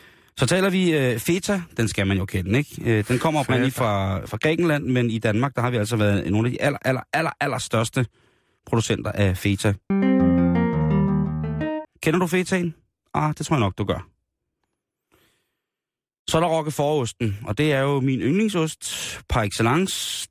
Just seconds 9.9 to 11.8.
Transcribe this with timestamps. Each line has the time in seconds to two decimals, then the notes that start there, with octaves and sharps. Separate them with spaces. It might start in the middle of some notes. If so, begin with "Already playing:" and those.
Already playing: G3
10.02 C4
10.20 F2
10.38 F3
10.55 A#3
10.73 D#2
10.91 G3
11.08 D#2
11.26 D#2
11.44 A3
11.61 D#4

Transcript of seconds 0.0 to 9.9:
Så taler vi øh, feta, den skal man jo kende, ikke? Øh, den kommer oprindeligt fra, fra Grækenland, men i Danmark, der har vi altså været nogle af de aller, aller, aller, aller største producenter af feta.